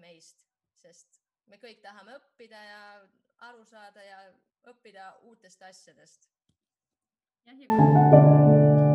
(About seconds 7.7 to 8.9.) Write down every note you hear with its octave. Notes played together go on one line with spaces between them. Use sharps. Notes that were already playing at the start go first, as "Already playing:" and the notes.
Already playing: A3 A5
D3 G#5
F#5
D3 D5
A3